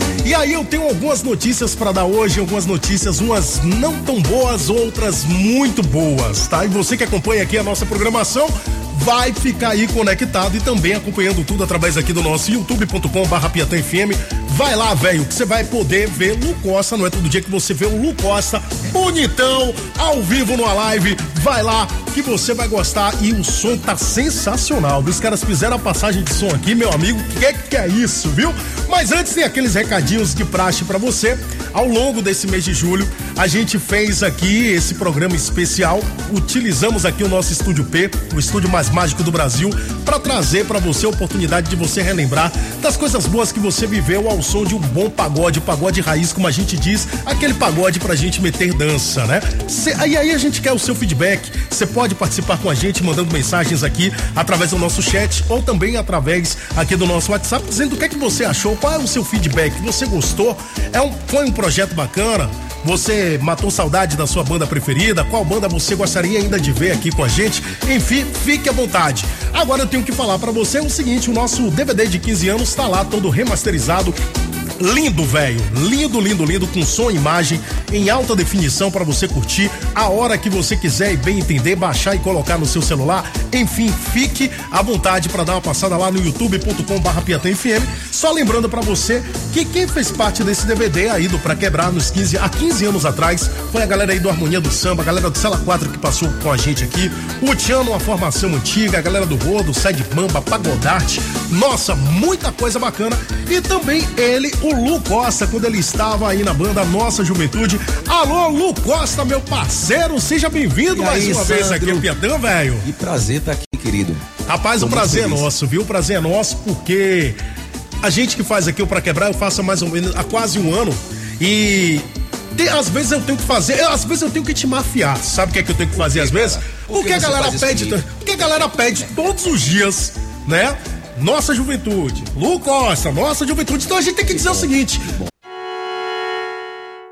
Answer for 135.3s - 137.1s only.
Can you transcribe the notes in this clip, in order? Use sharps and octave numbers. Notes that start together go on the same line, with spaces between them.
F#4 A4 F5 G#5 B5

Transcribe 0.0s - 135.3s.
E aí eu tenho algumas notícias para dar hoje, algumas notícias, umas não tão boas, outras muito boas, tá? E você que acompanha aqui a nossa programação, vai ficar aí conectado e também acompanhando tudo através aqui do nosso youtube.com barra. Vai lá, velho, que você vai poder ver Lu Costa, não é todo dia que você vê o Lu Costa bonitão, ao vivo numa live. Vai lá que você vai gostar e o som tá sensacional. Os caras fizeram a passagem de som aqui, meu amigo, que que é isso, viu? Mas antes tem aqueles recadinhos de praxe para você. Ao longo desse mês de julho, a gente fez aqui esse programa especial. Utilizamos aqui o nosso estúdio P, o estúdio mais mágico do Brasil, para trazer para você a oportunidade de você relembrar das coisas boas que você viveu ao som de um bom pagode, pagode raiz, como a gente diz, aquele pagode pra gente meter dança, né? Cê, aí aí a gente quer o seu feedback. Você pode participar com a gente mandando mensagens aqui através do nosso chat ou também através aqui do nosso WhatsApp dizendo o que é que você achou, qual é o seu feedback, você gostou? É um foi um projeto bacana? Você matou saudade da sua banda preferida? Qual banda você gostaria ainda de ver aqui com a gente? Enfim, fique à vontade. Agora eu tenho que falar para você o seguinte: o nosso DVD de 15 anos está lá todo remasterizado lindo, velho. Lindo, lindo, lindo, com som e imagem em alta definição para você curtir a hora que você quiser e bem entender, baixar e colocar no seu celular. Enfim, fique à vontade para dar uma passada lá no youtube.com/barra FM. Só lembrando para você que quem fez parte desse DVD aí do Pra Quebrar nos 15, há 15 anos atrás foi a galera aí do Harmonia do Samba, a galera do Sala 4 que passou com a gente aqui, o Tiano, uma formação antiga, a galera do Rodo, Sede Bamba, Pagodarte. Nossa, muita coisa bacana. E também ele, o Lu Costa, quando ele estava aí na banda Nossa Juventude. Alô, Lu Costa, meu parceiro, seja bem-vindo mais aí, uma vez Sandro? aqui ao Piatã, velho. Que prazer estar aqui, querido. Rapaz, Tô o prazer é feliz. nosso, viu? O prazer é nosso porque a gente que faz aqui o Pra Quebrar, eu faço há mais ou menos há quase um ano e tem- às vezes eu tenho que fazer, às vezes eu tenho que te mafiar. Sabe o que é que eu tenho que fazer às vezes? Por que que a galera pede, comigo? o que a galera pede todos os dias, né? Nossa juventude, Lu Costa, nossa juventude. Então a gente tem que dizer o seguinte: